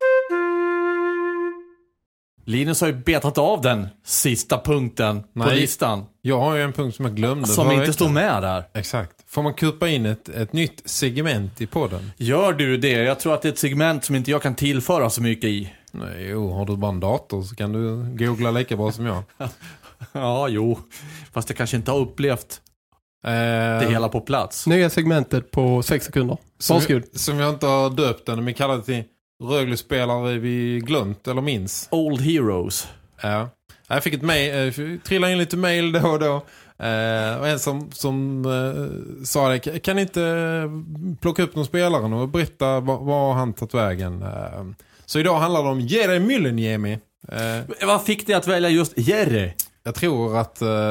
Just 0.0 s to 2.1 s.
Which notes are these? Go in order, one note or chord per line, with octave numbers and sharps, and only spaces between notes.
C5
F4